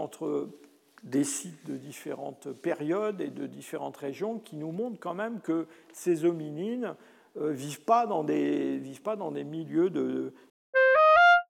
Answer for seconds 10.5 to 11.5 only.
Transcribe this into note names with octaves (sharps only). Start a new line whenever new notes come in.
C5
D#5
F5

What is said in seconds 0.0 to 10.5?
entre des sites de différentes périodes et de différentes régions qui nous montrent quand même que ces hominines ne euh, vivent, pas dans des, vivent pas dans des milieux de,